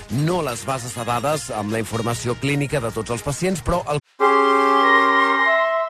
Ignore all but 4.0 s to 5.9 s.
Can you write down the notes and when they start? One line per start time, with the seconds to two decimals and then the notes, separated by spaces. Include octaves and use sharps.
4.20 C#4 G4 G#4 C6
4.83 A#4 A#6
5.47 E5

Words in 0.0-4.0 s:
no les bases de dades amb la informació clínica de tots els pacients, però el